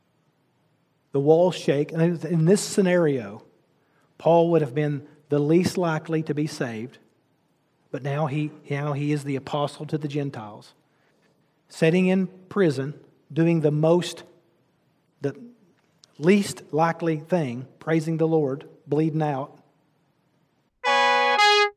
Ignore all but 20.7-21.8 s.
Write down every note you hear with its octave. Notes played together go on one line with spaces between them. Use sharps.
B3 B4 C#5 G#5
G#4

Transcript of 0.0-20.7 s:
The walls shake. And in this scenario, Paul would have been the least likely to be saved, but now he, now he is the apostle to the Gentiles, sitting in prison, doing the most, the least likely thing, praising the Lord, bleeding out.